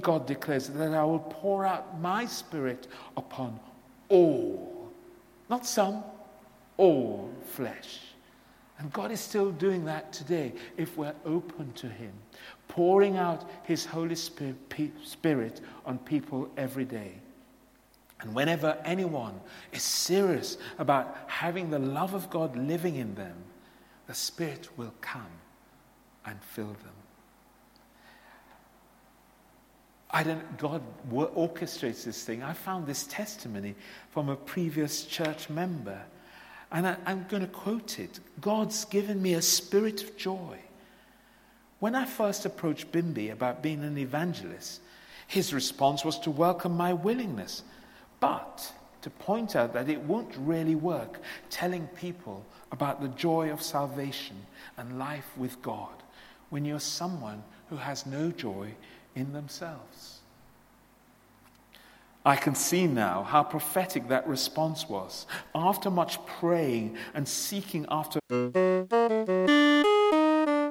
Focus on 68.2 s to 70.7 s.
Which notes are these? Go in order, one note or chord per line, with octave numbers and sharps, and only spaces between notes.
B2
F#3
A#3
A3
F#3
D4
G#4
D#4
D4